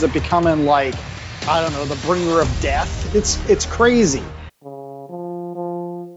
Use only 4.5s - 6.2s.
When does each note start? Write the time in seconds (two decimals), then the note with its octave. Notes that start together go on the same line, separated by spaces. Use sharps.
4.63 C#3
5.09 F3
5.55 F3